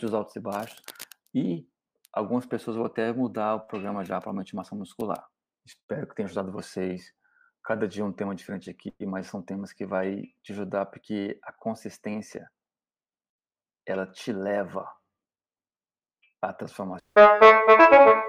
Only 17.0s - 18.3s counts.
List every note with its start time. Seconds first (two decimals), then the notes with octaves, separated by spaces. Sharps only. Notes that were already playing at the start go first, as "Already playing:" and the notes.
17.17 G#3
17.41 A3
17.68 A3
17.79 E4
17.92 C#4
18.06 A3